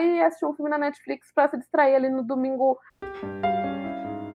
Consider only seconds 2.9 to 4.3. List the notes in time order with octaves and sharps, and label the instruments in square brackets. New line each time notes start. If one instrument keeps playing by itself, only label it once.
[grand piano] G4
G2
[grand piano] G3 [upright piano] F5
[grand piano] C#4
E4
G#2